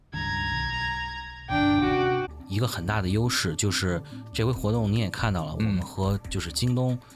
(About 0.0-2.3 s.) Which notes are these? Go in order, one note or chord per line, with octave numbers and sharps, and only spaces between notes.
C#2 G2 D#3 A#5 G#6
B1
G1 D#2 C3 D4 G5 D6
C3 C4 C#4 F#4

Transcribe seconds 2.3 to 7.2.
一个很大的优势就是这回活动你也看到了，我们和就是京东，